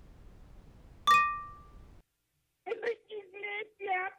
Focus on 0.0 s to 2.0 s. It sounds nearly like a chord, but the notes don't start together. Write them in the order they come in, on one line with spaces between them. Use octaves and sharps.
D6 A#6 D#7